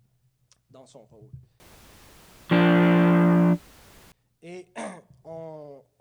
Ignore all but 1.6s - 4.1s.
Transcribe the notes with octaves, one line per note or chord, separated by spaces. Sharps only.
F3 D4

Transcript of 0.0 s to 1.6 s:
dans son rôle.